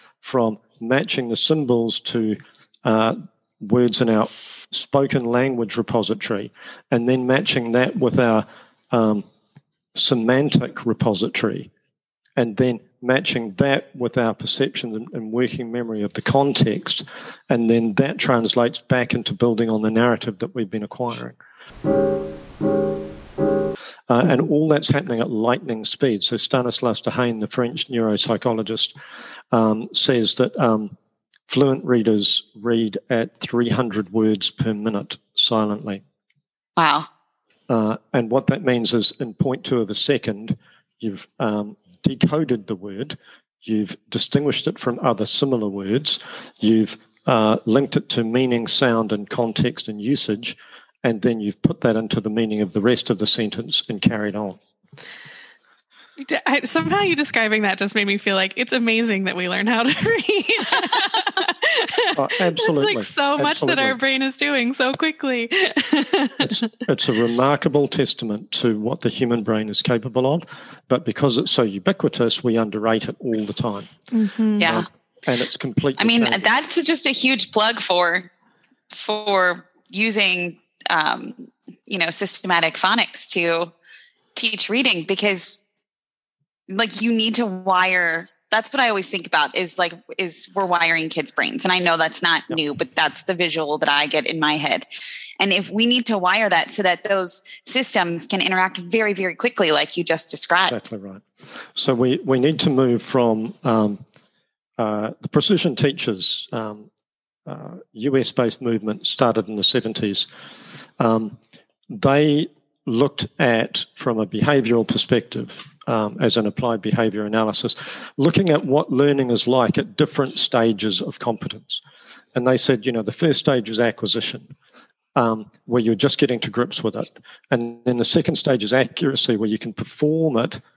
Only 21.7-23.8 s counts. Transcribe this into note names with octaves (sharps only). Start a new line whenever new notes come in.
D#3 G#3 C#4 G4
D#3 G#3 C#4 G4
D#3 G#3 C#4 G4